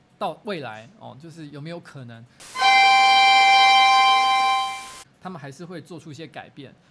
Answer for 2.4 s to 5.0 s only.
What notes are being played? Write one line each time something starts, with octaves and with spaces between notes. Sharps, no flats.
G5 C6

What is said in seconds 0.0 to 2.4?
到未来哦，就是有没有可能